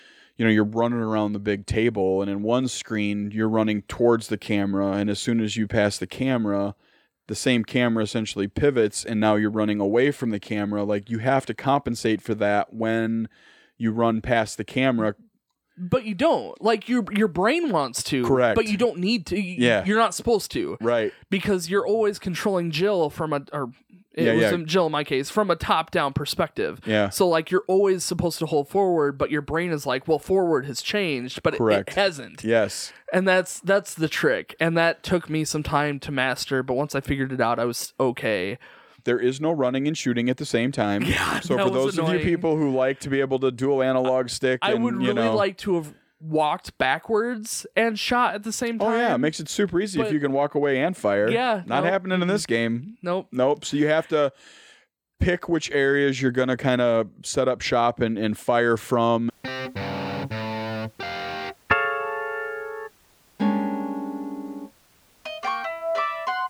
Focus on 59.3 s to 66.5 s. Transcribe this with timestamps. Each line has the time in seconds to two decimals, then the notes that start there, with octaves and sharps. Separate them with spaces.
59.45 C4 G4
59.76 G2 C#3
60.31 A2
61.00 G4 F5
61.71 G#4 A4 C#5 F5 A5
63.40 G3 G#3 A#3 C#4 D4
65.25 D#5
65.43 A#3 G5 A5 C#6
65.64 E4
65.95 D5 E5 B5 D6
66.27 F#5 C6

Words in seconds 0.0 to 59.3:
You know, you're running around the big table, and in one screen, you're running towards the camera, and as soon as you pass the camera, the same camera essentially pivots, and now you're running away from the camera. Like you have to compensate for that when you run past the camera but you don't. Like your your brain wants to, Correct. but you don't need to. You- Yeah. You're not supposed to. right because you're always controlling Jill from a or it Yeah, was yeah. in Jill in my case from a top down perspective. Yeah. So like you're always supposed to hold forward, but your brain is like, well, forward has changed, but it, it hasn't. yes And that's that's the trick. And that took me some time to master, but once I figured it out, I was okay. There is no running and shooting at the same time. Yeah, So for those of you people who like to be able to dual analog stick, I and, would you really know, like to have walked backwards and shot at the same time. Oh yeah, it makes it super easy if you can walk away and fire. Yeah, not nope. happening in this game. nope. Nope. So you have to pick which areas you're going to kind of set up shop and, and fire from